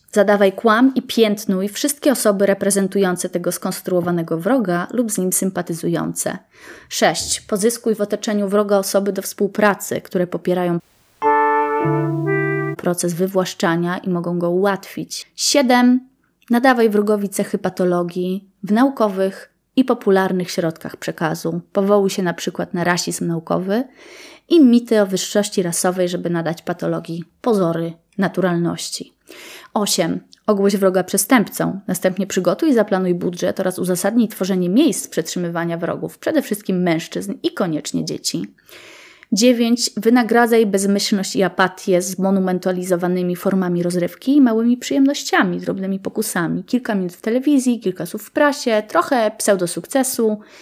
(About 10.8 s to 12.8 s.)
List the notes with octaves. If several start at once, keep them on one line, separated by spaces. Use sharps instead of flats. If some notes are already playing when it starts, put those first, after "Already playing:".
D4 A4 A5 C6
D3 E4 F4
G4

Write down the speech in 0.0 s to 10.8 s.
Zadawaj kłam i piętnuj wszystkie osoby reprezentujące tego skonstruowanego wroga lub z nim sympatyzujące. 6. Pozyskuj w otoczeniu wroga osoby do współpracy, które popierają